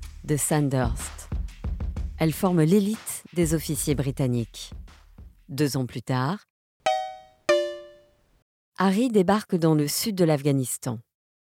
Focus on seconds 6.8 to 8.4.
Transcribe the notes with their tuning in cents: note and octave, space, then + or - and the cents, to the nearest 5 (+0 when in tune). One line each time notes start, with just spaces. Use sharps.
D#5 +20 F#5 +25
F4 +0 D5 +0